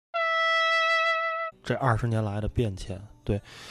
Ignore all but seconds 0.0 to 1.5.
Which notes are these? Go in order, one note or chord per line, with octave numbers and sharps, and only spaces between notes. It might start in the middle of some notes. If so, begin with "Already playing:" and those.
E5